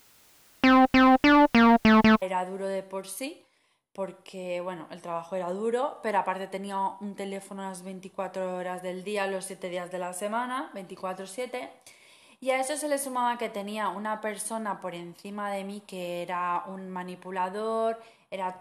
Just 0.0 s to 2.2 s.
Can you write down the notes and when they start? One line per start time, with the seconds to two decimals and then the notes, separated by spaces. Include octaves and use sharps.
0.64 C4
0.94 C4
1.24 D4
1.55 A#3
1.85 A3
2.04 A3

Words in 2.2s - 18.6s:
era duro de por sí, porque bueno, el trabajo era duro, pero aparte tenía un teléfono las 24 horas del día, los 7 días de la semana, 24/7, y a eso se le sumaba que tenía una persona por encima de mí que era un manipulador, era